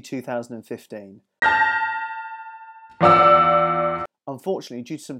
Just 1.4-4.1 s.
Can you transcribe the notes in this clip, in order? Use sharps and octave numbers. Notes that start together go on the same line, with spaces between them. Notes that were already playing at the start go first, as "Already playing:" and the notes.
A5 F6 G6 A#6
E2 F4 D5 F#5 E6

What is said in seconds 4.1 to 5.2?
Unfortunately, due to some